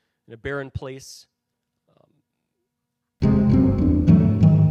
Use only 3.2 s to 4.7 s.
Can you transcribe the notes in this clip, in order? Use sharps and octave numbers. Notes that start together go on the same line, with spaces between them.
E1 C3 G#3
G1 F#2 C4
E2 D4
G#2 E3 F#3 A3
G#2 D#3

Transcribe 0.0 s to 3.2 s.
in a barren place. Um,